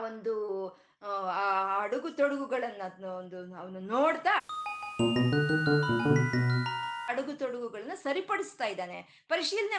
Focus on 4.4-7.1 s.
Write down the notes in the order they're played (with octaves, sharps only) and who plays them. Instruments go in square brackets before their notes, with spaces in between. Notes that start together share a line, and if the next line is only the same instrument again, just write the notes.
[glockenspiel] D#6
G#5
G#5
[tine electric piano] A#2 [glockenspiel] F7
[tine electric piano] B2 [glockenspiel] A#6
[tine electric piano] D3 [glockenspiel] F#6
[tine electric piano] D#3 [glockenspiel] F#6
[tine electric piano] D3 [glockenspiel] F6
[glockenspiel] B5
[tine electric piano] A#2
[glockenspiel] G#5
[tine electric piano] D3
B2
[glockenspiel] B6
[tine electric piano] B2 [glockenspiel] A#6
[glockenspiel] F6
A#5
A#5